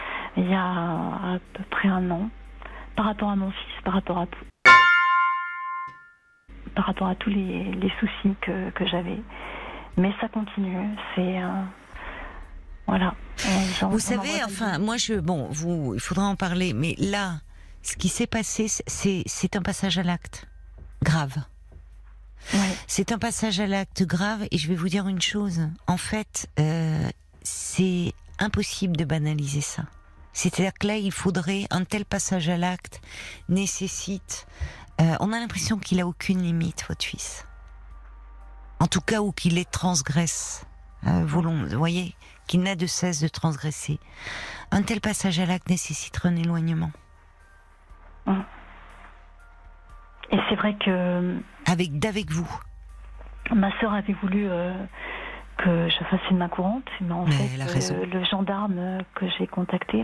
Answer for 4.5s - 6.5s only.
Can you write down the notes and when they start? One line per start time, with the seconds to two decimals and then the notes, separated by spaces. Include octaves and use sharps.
4.66 C6 F6 A6 C#7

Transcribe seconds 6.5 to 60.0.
par rapport à tous les, les soucis que, que j'avais. Mais ça continue. C'est euh, voilà. vous savez, enfin, moi je bon, vous, il faudra en parler. Mais là, ce qui s'est passé, c'est c'est un passage à l'acte grave. Ouais. C'est un passage à l'acte grave et je vais vous dire une chose. En fait, euh, c'est impossible de banaliser ça. C'est-à-dire que là, il faudrait un tel passage à l'acte nécessite euh, on a l'impression qu'il a aucune limite, votre fils. En tout cas, ou qu'il les transgresse. Euh, vous voyez, qu'il n'a de cesse de transgresser. Un tel passage à l'acte nécessiterait un éloignement. Hum. Et c'est vrai que. Avec d'avec vous. Ma sœur avait voulu euh, que je fasse une main courante, mais en fait, euh, le gendarme que j'ai contacté